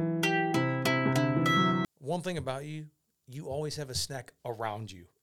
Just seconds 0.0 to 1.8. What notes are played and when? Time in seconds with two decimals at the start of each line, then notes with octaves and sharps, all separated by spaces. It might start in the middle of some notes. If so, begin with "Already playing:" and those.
Already playing: E3 F#3
0.23 G4
0.54 C3 E4
0.85 C3 E4
1.06 C3
1.15 D3 E4
1.36 E3
1.46 E5
1.56 F#3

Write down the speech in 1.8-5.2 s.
One thing about you, you always have a snack around you.